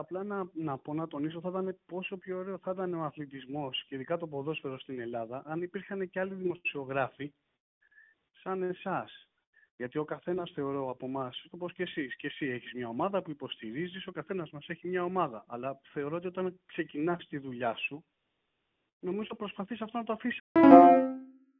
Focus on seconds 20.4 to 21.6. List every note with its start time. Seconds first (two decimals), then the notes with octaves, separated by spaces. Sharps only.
20.56 E4
20.63 C#4
20.71 F3 C4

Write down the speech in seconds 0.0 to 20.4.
απλά να, να πω, να τονίσω, θα ήταν πόσο πιο ωραίο θα ήταν ο αθλητισμός και ειδικά το ποδόσφαιρο στην Ελλάδα, αν υπήρχαν και άλλοι δημοσιογράφοι σαν εσάς. Γιατί ο καθένας θεωρώ από εμάς, όπως και εσείς, και εσύ έχεις μια ομάδα που υποστηρίζεις, ο καθένας μας έχει μια ομάδα. Αλλά θεωρώ ότι όταν ξεκινάς τη δουλειά σου, νομίζω προσπαθείς αυτό να το αφήσεις